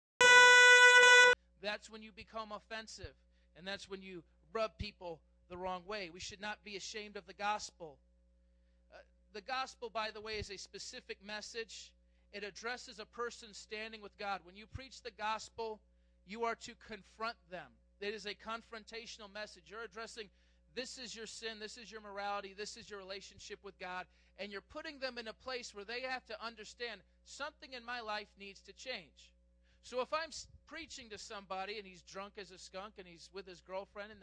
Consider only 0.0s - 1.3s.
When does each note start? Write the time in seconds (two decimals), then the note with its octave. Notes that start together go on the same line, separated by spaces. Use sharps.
0.21 B4
1.02 B4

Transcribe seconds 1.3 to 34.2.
that's when you become offensive. And that's when you rub people the wrong way. We should not be ashamed of the gospel. Uh, the gospel, by the way, is a specific message. It addresses a person standing with God. When you preach the gospel, you are to confront them. It is a confrontational message. You're addressing this is your sin, this is your morality, this is your relationship with God, and you're putting them in a place where they have to understand something in my life needs to change. So if I'm preaching to somebody and he's drunk as a skunk and he's with his girlfriend and